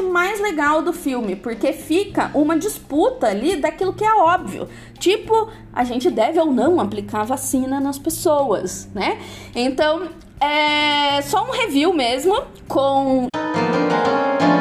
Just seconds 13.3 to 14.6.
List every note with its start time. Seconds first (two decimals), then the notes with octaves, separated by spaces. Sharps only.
13.34 D#4 A4 B4
13.54 F3 A#3 B3
13.73 C4 D4 A#4
13.90 G#3 A#3 F#5 A#5
14.05 C4 C#4 G#4 A5
14.40 F3 G#3 A3 B3 C#4 D4